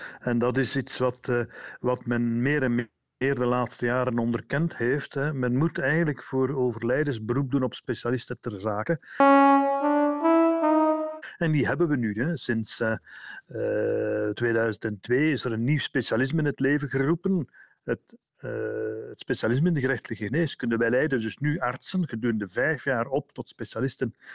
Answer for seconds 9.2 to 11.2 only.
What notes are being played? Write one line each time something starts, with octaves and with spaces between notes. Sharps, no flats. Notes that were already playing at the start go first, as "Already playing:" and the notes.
Already playing: C#4
D4
E4
D#4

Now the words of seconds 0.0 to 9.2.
En dat is iets wat, uh, wat men meer en meer de laatste jaren onderkend heeft. Hè. Men moet eigenlijk voor overlijdens beroep doen op specialisten ter zake.